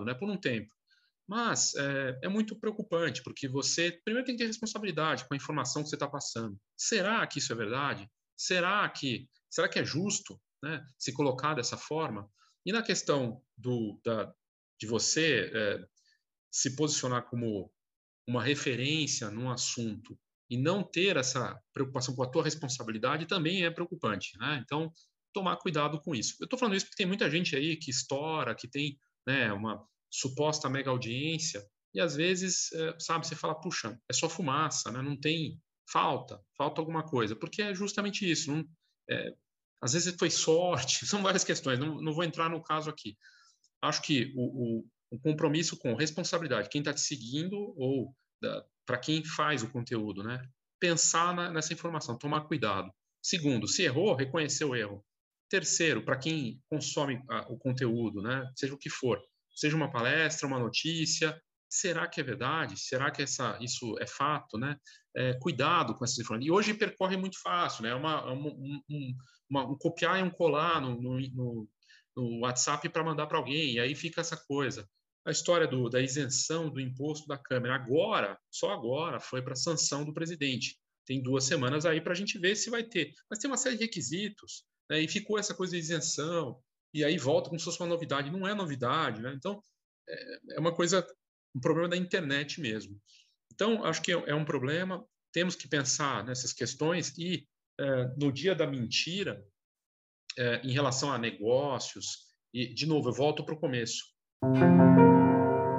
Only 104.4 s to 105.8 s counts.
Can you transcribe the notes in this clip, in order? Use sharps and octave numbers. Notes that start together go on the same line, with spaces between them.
C3
F3
C3
A#3 A#4